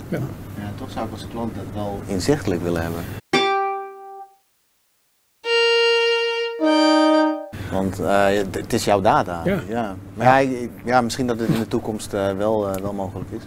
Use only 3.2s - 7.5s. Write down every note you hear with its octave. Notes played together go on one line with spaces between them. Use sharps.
G4 D6
A#4
D#4 D5 G5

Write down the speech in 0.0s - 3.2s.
Ja, toch zou ik als klant dat wel inzichtelijk willen hebben.